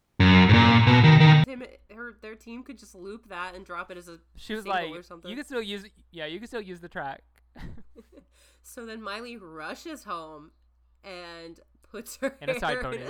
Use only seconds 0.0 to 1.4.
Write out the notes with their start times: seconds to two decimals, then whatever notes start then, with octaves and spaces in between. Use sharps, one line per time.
0.20 F#2
0.49 G#2
0.53 A#2
0.87 B2
1.04 D#3
1.20 D#3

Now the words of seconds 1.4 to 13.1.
him, her, their team could just loop that and drop it as a She was like, or something. "You can still use, yeah, you can still use the track." So then Miley rushes home and puts her And a side hair in pony. a